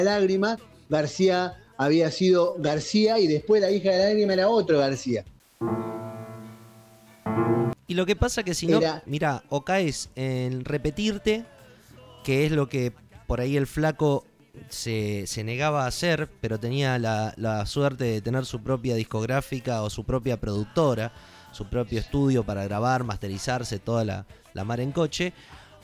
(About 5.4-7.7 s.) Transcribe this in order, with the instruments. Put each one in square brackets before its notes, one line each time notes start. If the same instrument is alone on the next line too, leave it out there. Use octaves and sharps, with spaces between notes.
[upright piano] A#2
A2
A2
A#2
A#2
C3